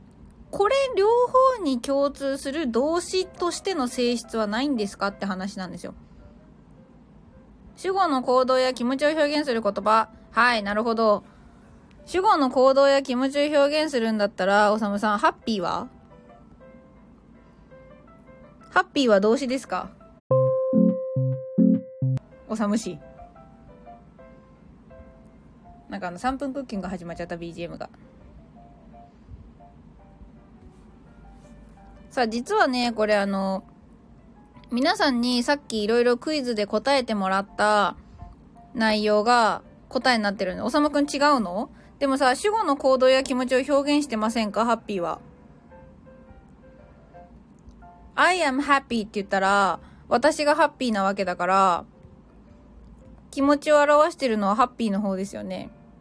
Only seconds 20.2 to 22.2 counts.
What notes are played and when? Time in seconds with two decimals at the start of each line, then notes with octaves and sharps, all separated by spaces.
20.31 C3 C5
20.73 F#3 A3 C4
21.16 C3
21.58 F#3 A3 C4
22.02 C3